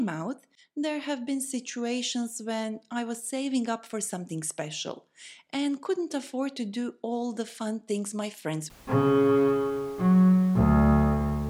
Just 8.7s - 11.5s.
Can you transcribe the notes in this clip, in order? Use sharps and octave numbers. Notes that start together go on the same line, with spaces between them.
C#3
F#3
D2